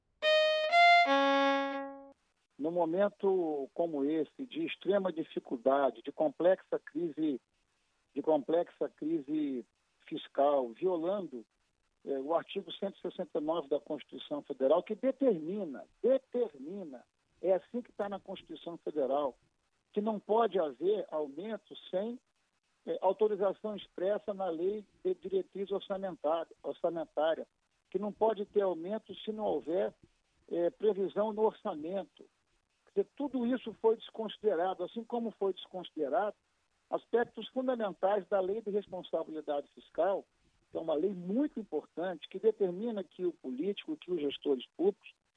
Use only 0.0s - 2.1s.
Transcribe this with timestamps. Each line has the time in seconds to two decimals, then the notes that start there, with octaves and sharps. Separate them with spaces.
0.23 D#5
0.71 F5
1.07 C#4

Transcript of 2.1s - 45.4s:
no momento como esse, de extrema dificuldade, de complexa crise, de complexa crise fiscal, violando é, o artigo 169 da Constituição Federal, que determina, determina, é assim que está na Constituição Federal, que não pode haver aumento sem é, autorização expressa na lei de diretriz orçamentária, orçamentária, que não pode ter aumento se não houver é, previsão no orçamento. Dizer, tudo isso foi desconsiderado, assim como foi desconsiderado aspectos fundamentais da Lei de Responsabilidade Fiscal, que é uma lei muito importante, que determina que o político, que os gestores públicos